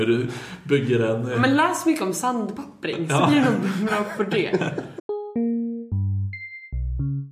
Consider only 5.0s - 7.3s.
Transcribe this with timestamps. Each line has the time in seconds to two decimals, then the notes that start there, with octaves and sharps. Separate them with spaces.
5.09 G#4
5.36 A#3
5.92 G2
6.33 C7
6.73 B1
6.99 C#3